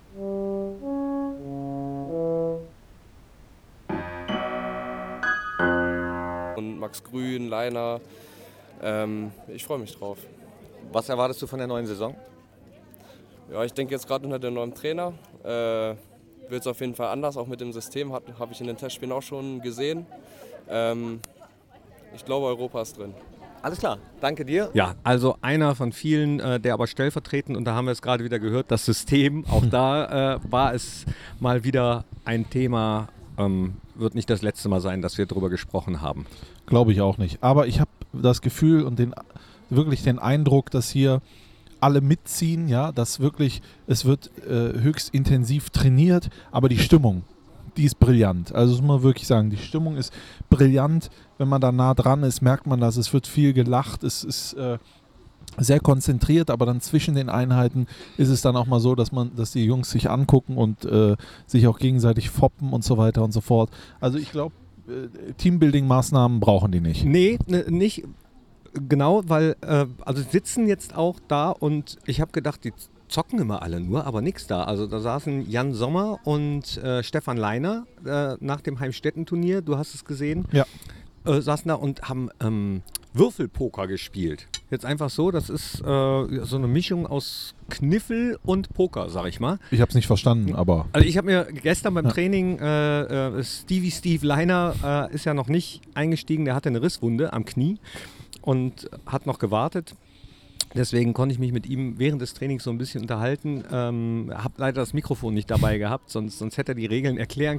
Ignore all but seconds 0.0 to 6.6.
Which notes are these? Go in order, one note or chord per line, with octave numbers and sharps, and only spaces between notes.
G3
C#4
C#3
E3
F2
B1 F#7
D#6 F#6 G#6
F2 F#6